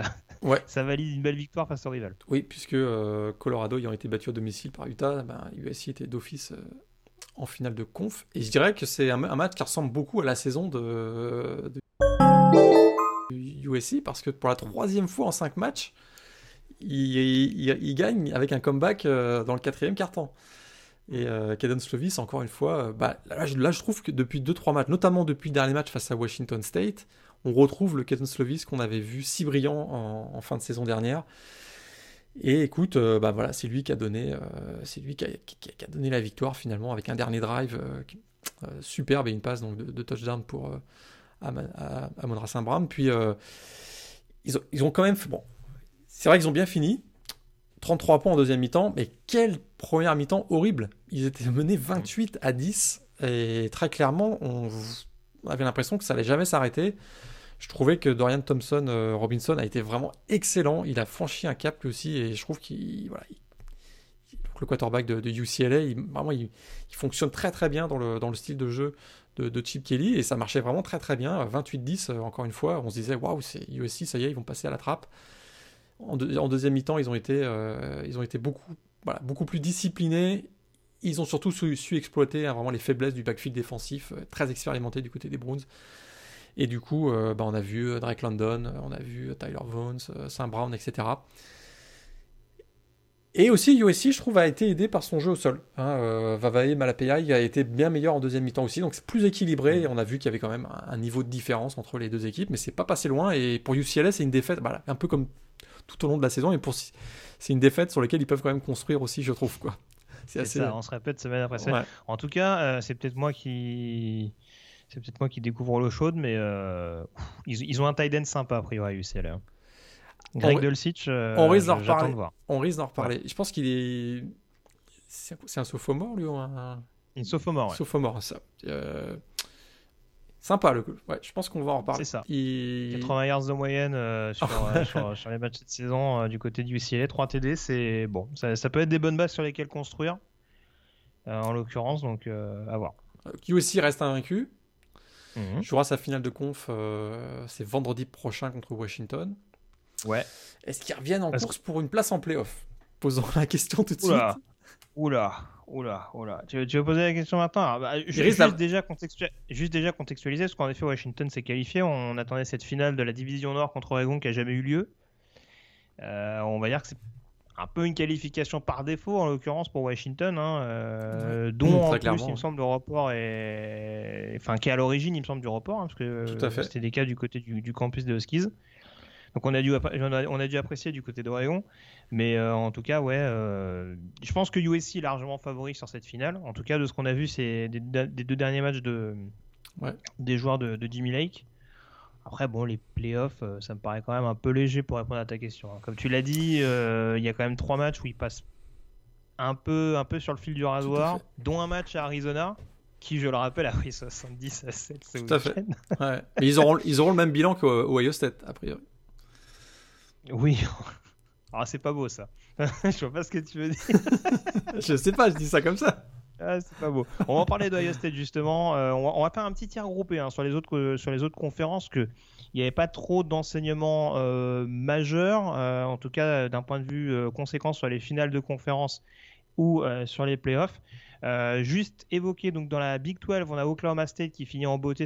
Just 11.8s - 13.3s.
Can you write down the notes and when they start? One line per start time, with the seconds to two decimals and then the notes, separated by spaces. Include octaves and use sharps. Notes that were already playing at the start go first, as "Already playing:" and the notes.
12.00 G1 C#5 G6
12.20 D3 F#3 C4 C5 G#5 E6
12.53 E4 G4 A4 C5 D5 G5
12.72 E4 A4 D#5 A5
12.98 C6 D#6